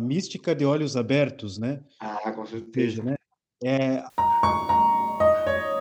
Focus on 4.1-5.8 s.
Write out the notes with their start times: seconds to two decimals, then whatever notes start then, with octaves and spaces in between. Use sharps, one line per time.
4.18 A#5
4.43 C#6
4.69 A#5
5.20 D#5
5.47 C#5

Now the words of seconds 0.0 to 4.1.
mística de olhos abertos, né? Ah, com certeza. né? É,